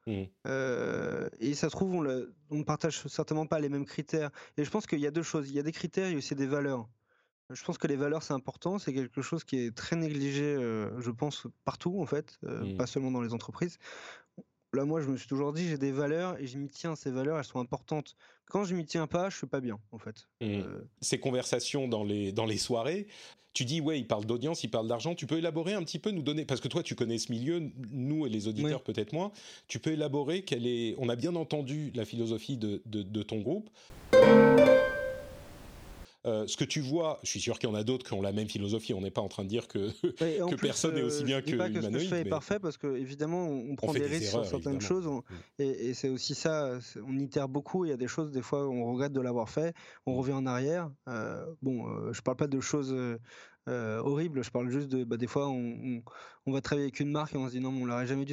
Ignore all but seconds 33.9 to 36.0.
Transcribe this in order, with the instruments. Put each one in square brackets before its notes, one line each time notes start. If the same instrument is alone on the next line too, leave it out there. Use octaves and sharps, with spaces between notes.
[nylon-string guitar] C5
D3 A3 C4 A#4
D5
C5